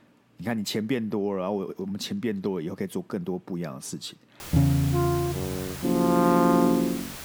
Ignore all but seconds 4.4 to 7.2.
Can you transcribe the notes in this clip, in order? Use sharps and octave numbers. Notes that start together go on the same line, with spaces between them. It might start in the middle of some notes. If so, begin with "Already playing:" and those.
E2 C#3
F4
F#2
F#1 F3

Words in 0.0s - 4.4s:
你看你钱变多了，然后我我们钱变多了以后可以做更多不一样的事情，